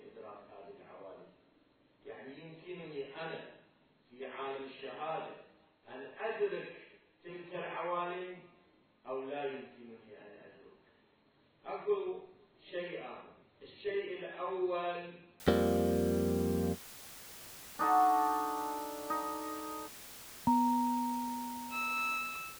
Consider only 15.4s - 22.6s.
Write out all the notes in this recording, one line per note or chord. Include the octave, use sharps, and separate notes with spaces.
F2 F3 G3 A#3
D4 D#4 F#4 A4
D#4
B3 A#5
E6